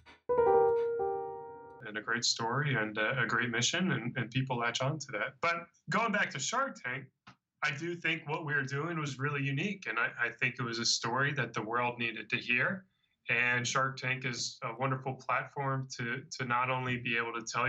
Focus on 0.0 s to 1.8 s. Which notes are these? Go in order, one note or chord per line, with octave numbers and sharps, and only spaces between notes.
B4
A#4
G4
A#4
G4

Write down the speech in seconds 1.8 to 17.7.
and a great story and uh, a great mission and, and people latch on to that but going back to shark tank i do think what we were doing was really unique and I, I think it was a story that the world needed to hear and shark tank is a wonderful platform to, to not only be able to tell